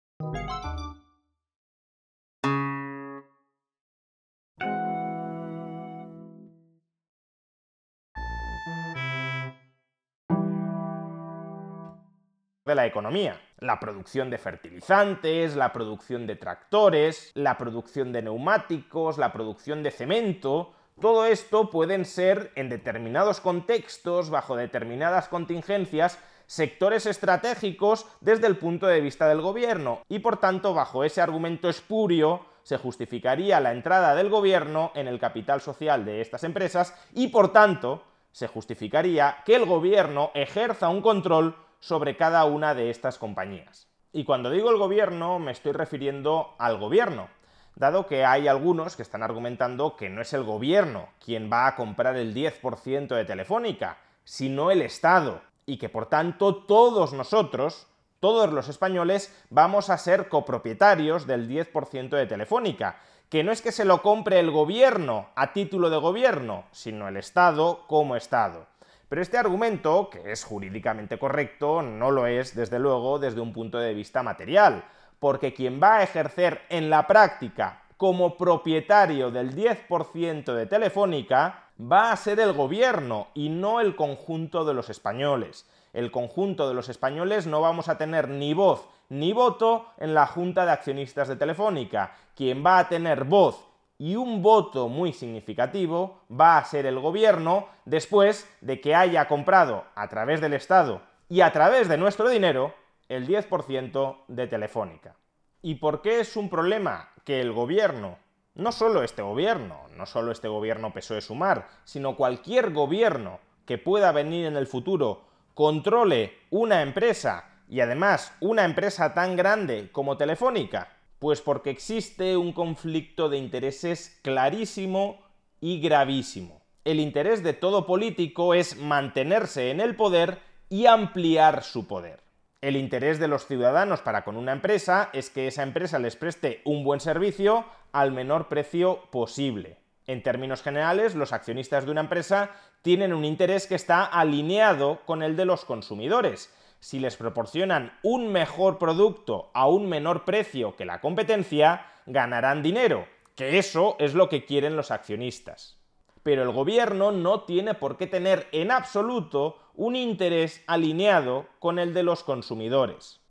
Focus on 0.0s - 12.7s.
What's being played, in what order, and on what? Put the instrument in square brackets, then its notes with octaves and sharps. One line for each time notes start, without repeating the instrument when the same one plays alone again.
[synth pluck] B2 D#3
G1 G#4 F5 C#7
F#5 C6 E6
D#2 D4 D6
D6
[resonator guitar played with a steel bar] C#3
[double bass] E3 [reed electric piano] G#3 C4 F#4 [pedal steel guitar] F#5
[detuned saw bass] A#1 [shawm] A5
[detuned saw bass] E3
[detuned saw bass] C3 [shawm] E4
[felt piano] E3 G3